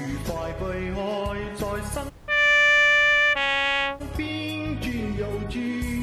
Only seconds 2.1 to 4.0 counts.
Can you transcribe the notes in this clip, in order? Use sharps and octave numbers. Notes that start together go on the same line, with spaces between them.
D5
C#4